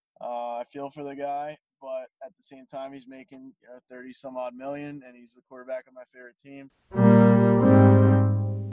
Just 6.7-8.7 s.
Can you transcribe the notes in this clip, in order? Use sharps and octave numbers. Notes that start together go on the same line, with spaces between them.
A#2 G3 A#3
G#2 G3 C4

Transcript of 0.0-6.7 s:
Uh, I feel for the guy, but at the same time, he's making you know 30 some odd million, and he's the quarterback of my favorite team.